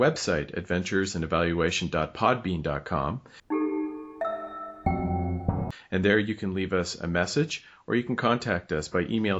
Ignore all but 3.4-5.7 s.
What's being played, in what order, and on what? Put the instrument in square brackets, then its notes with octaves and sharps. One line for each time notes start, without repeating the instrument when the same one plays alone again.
[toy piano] D#4 G4 A4
E5 E6
[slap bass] F2 F#3 [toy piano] G5
[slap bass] F#2 A#2 D3